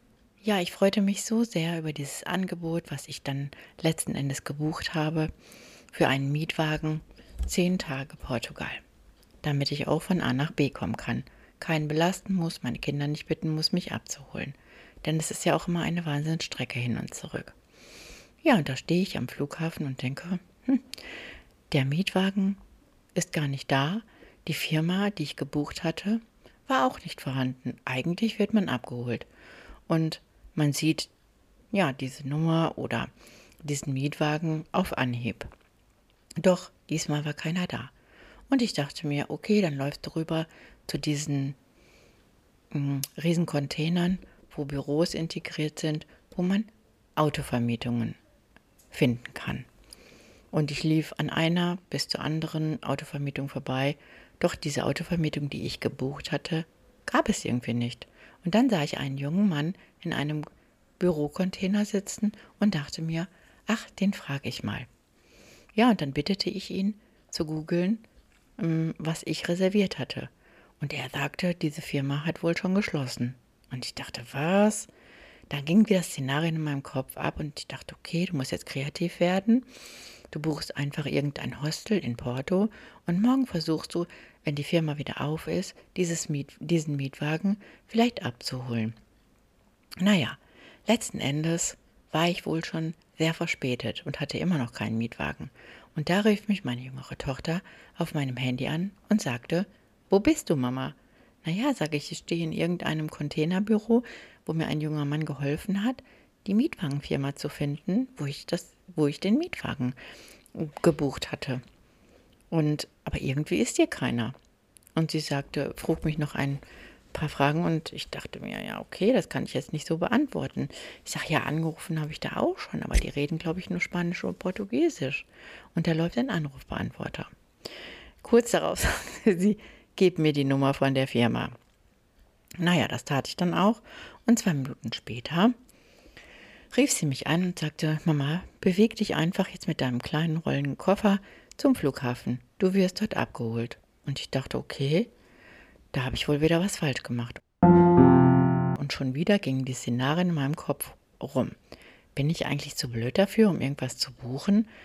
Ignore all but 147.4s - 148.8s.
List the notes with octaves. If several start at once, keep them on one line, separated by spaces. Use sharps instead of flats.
F3
C3